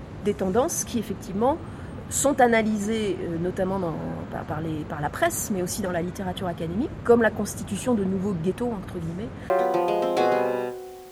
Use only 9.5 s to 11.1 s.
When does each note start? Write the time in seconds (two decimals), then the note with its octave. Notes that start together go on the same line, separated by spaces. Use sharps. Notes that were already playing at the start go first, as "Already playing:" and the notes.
Already playing: F#3 F4 G4
9.59 B3
9.74 F3
9.88 G#3
10.02 C4
10.17 B2 F#4 G#4
10.32 G3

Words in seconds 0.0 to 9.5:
des tendances qui effectivement sont analysées euh, notamment par, la presse, mais aussi dans la littérature académique, comme la constitution de nouveaux ghettos, entre guillemets,